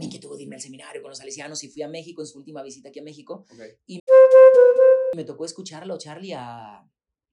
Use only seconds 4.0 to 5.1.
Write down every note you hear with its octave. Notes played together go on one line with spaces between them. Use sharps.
C5
C5
B4
C5